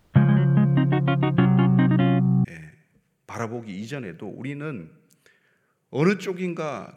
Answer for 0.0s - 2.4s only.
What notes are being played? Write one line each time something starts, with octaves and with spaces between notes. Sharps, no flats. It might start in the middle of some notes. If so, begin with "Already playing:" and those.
C#3 F3 G#3
G#3
F#3
G#3
C4 D#4
D#4 F#4
C#4 F4
D#4 F#4
C3 F#3 C#4 F4
C#4 F4
C4 D#4
D#4
C#4 F4